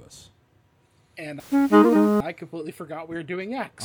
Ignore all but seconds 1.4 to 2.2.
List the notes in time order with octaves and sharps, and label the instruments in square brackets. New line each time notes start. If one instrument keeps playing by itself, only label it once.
[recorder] C#4
[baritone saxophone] G#3 [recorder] D#4
[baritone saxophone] A#3 [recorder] F4
[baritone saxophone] G#3 [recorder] D#4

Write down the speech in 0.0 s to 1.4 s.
us. And